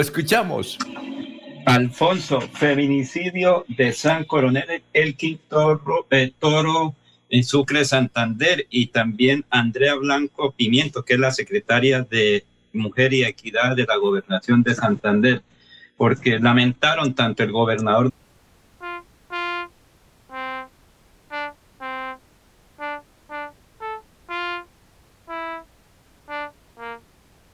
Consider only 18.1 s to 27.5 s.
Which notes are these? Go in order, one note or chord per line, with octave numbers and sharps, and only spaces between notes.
F4
F4
C4
D4
C4
D4
D4
A4
F4
E4
D4
A#3